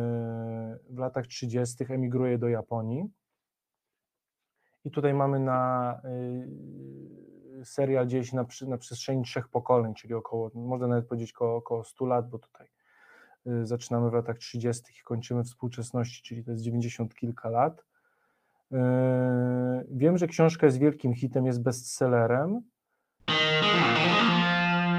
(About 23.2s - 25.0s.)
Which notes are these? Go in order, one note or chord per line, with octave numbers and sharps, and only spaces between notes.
D#3
G#3
F3
A#2
D#3
F3
G#3
A#3
F3